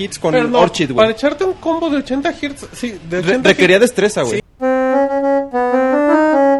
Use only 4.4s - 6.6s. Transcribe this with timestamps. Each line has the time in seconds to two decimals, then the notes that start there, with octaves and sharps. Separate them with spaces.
4.62 C4
4.92 C#4
5.08 C#4
5.22 C#4
5.53 B3
5.72 C4
5.92 D4
6.08 E4
6.12 D#4
6.33 C#4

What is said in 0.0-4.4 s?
hits con no, Orchid, Para güey. echarte un combo de 80 hits, sí, de Re- 80 requería hits, destreza, güey.